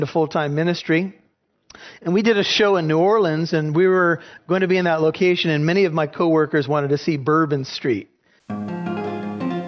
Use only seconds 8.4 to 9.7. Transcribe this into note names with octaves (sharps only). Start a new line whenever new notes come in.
G#2
F3
G#2 F4
G#4
G#2 F4
G#2
F3 C4
F4